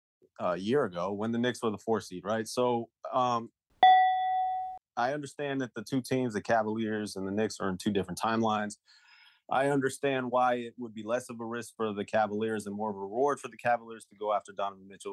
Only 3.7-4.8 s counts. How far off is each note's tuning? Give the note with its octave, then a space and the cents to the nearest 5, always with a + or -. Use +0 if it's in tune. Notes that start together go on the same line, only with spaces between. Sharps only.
F#5 +15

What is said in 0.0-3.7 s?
a year ago, when the Knicks were the four seed, right? So um,